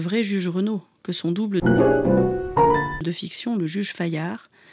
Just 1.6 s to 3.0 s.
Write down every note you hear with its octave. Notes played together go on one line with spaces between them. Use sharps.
B1 F2 B2 E3 A#3 F#6
D4 E4 G4 G#4 C#5
C3 E3 G3 C4 F4 B4
F#4
A#1 D3 A#4 A#5
B5 A6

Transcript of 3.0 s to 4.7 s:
de fiction, le juge Fayard,